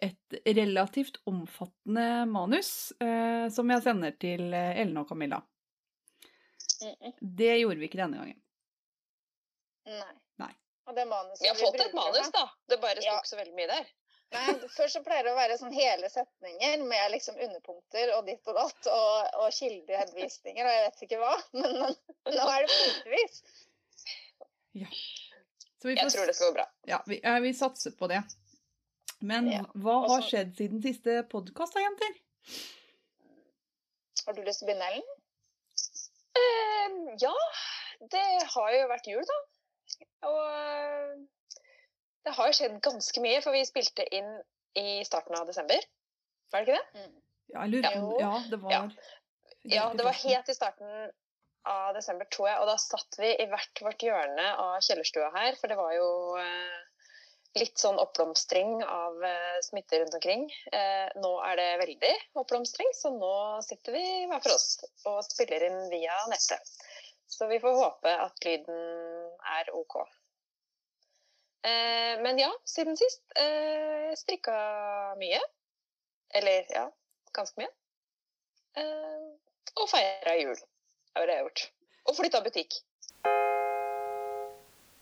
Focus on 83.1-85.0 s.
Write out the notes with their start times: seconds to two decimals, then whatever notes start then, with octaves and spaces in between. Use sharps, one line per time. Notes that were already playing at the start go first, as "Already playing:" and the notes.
83.25 G#4 C5 F5 G#5